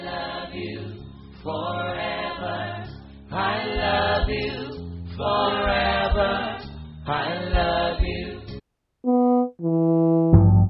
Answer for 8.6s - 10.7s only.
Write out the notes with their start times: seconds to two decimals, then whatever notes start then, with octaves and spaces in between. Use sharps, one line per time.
9.06 B3
9.62 E3
10.32 A1 G2 F3